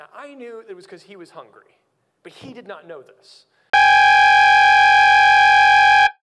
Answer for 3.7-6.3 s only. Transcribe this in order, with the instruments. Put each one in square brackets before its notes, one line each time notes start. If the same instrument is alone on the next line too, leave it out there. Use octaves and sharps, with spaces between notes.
[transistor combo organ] G5 G#5